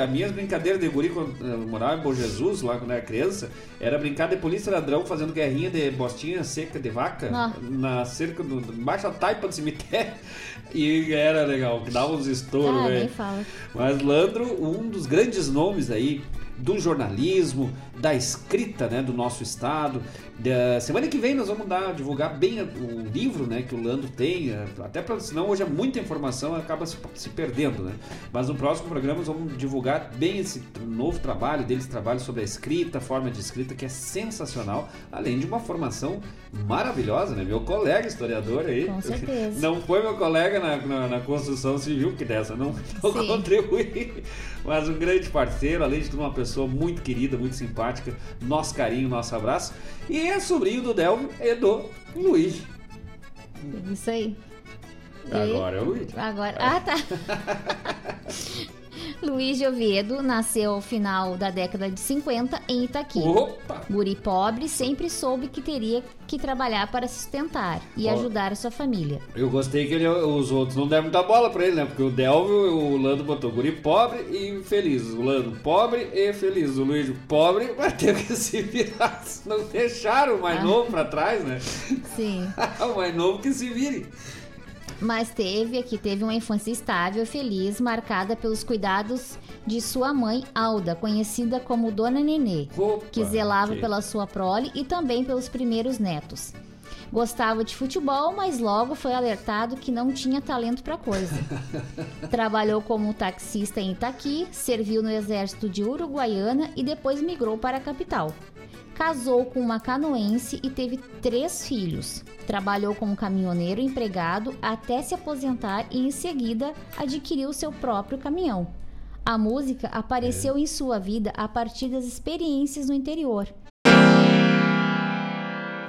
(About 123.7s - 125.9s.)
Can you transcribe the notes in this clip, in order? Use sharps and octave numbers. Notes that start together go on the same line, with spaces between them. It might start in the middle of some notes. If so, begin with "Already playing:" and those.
E3 G3 A#3 C4